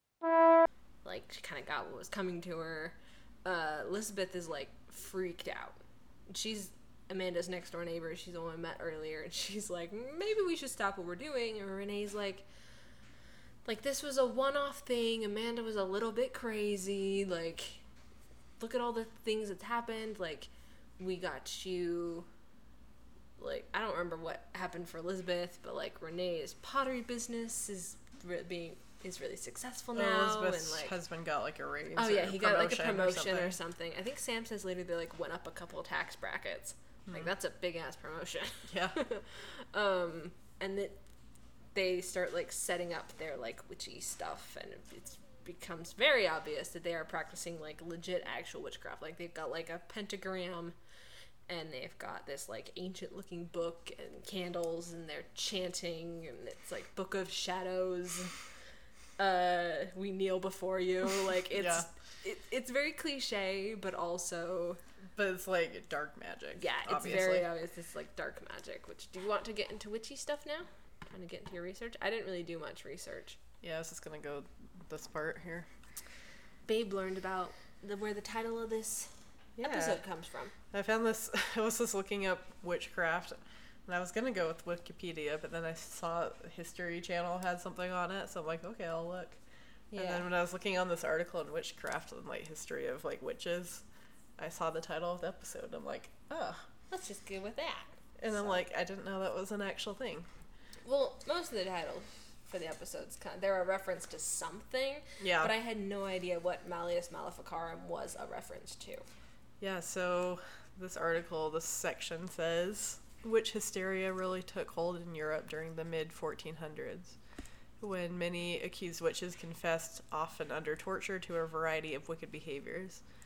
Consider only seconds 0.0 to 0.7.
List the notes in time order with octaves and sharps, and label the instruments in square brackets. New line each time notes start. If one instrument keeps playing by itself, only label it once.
[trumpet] E4